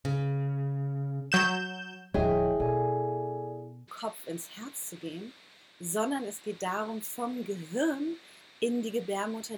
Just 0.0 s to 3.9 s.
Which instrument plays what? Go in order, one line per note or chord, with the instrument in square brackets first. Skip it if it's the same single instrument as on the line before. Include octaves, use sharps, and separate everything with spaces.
[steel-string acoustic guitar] C#3
[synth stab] F#3 G6 E7
[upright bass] D1 F3 [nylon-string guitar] E4 G#4 [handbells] C#5 D#5 G5
[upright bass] B2 [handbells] A4 D5 G#5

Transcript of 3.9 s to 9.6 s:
Kopf ins Herz zu gehen, sondern es geht darum, vom Gehirn in die Gebärmutter